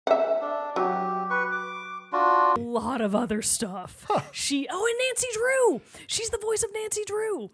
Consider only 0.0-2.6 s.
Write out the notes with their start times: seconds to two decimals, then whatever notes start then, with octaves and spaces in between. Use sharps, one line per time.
0.07 E5 F#5
0.41 D4
0.76 F#3 G4
1.30 B4 C#6
1.51 D6
2.13 D4 F4 F#4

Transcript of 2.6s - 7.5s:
a lot of other stuff. She oh, and Nancy Drew. She's the voice of Nancy Drew.